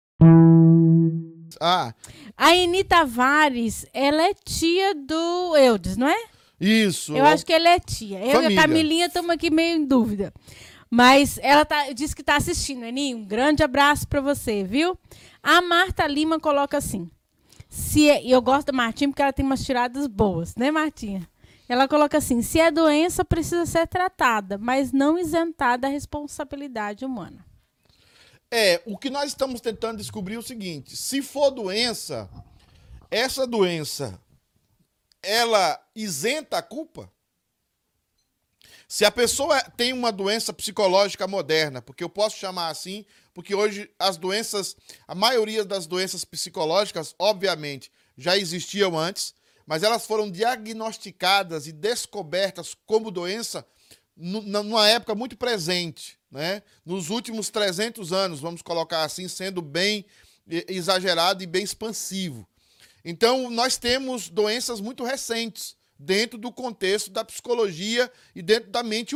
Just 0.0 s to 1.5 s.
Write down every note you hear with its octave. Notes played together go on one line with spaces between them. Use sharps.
E3